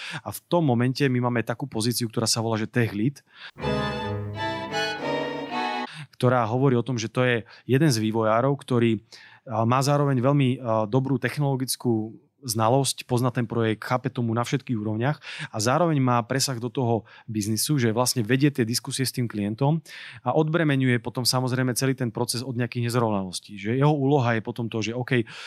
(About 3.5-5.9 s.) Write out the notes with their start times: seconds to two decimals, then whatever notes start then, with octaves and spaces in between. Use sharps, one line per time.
3.60 D2 C3 G#3 B4 A5
4.05 G#2
4.35 C2 E4 A5
4.70 D#3 A4 E5 G#5 F#6
4.99 E2 D3 C#4 A#4 D#5
5.49 B3 D#4 F#4 A4 D#5 G#5